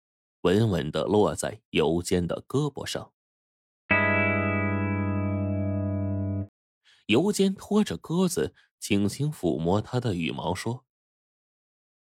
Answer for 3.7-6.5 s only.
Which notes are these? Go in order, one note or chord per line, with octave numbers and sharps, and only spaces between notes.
G2 G#3 E4